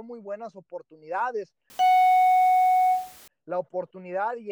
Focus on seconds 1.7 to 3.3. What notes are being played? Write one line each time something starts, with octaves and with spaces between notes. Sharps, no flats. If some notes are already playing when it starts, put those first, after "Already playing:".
F#5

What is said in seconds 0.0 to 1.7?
muy buenas oportunidades.